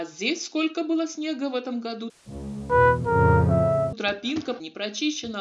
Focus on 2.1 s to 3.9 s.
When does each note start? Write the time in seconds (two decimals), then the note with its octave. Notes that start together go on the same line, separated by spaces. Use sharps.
2.29 C#2
2.70 E2 B2 B4
3.06 F2 A2 C#3 A#4
3.50 E5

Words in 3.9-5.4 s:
тропинка не прочищена,